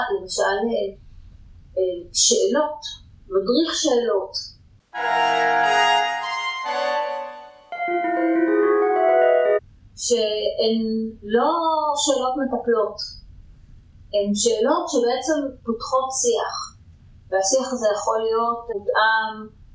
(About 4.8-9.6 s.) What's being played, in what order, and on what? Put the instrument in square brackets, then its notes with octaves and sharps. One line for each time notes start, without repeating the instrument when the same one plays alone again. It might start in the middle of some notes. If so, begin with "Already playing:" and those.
[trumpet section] E4 A#4 A#5 [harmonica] F5 F#5 G#5
[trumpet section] G#4 A#5
C6
[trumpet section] B3 C#5 F#5 [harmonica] D5 A5
[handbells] F5
F4
E4
C5
F4
G#4
F#4
F#5
E5
B4
D#5
G#4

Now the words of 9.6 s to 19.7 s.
שהן לא שאלות מטפלות, הן שאלות שבעצם פותחות שיח, והשיח הזה יכול להיות מותאם